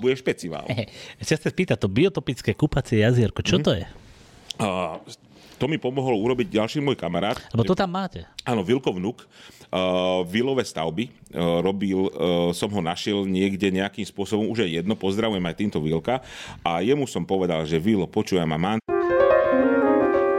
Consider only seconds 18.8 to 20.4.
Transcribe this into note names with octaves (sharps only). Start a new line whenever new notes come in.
F4 G4
F4
C5
G4 C#5
F4 D#5
F4 C5
C4
C#4 A#4
C#4
D#4 G#4
F4 G4
C#5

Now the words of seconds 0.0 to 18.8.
Budeš pecivál. Ešte sa spýta, to biotopické kúpacie jazierko, čo mm. to je? Uh, to mi pomohol urobiť ďalší môj kamarát. Lebo to tam máte. Áno, Vilkov vnuk. Uh, vilové stavby. Uh, robil, uh, som ho našiel niekde nejakým spôsobom, už je jedno, pozdravujem aj týmto Vilka. A jemu som povedal, že Vilo, počujem, a mám